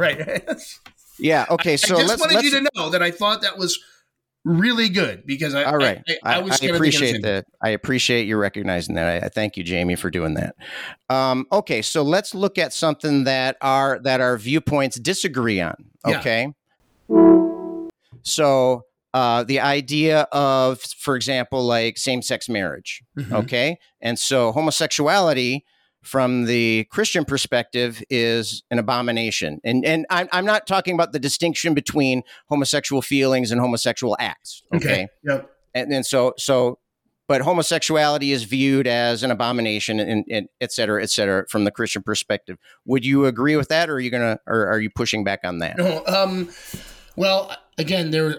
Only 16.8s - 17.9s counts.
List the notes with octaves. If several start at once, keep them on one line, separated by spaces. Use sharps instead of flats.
F#3 A3 E4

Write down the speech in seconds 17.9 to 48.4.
so uh, the idea of, for example, like same-sex marriage. Mhm. Okay, and so homosexuality. From the Christian perspective, is an abomination, and and I'm I'm not talking about the distinction between homosexual feelings and homosexual acts. okay? Yep. and then so so but homosexuality is viewed as an abomination and, and et cetera et cetera from the christian perspective would you agree with that or are you gonna or are you pushing back on that No, um, well, again, there.